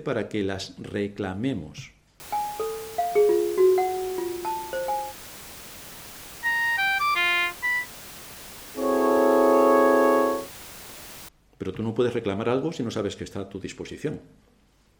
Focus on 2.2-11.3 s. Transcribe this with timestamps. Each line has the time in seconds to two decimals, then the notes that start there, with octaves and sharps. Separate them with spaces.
2.32 G#5
2.60 A4
2.98 F5
3.15 G#4
3.29 F4
3.58 F#4
3.78 F#5
4.18 F4
4.45 A5
4.73 C5
4.88 G#5
6.44 A#5
6.78 G5
7.00 D6
7.16 F4
7.63 B5
8.78 C4 E4 F#4 G#4 A4 C#5